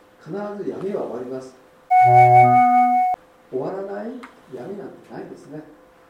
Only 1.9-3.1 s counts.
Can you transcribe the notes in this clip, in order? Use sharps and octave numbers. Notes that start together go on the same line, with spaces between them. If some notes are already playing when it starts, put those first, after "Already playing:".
Already playing: F#5
B2
B3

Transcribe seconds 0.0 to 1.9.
必ず闇は終わります。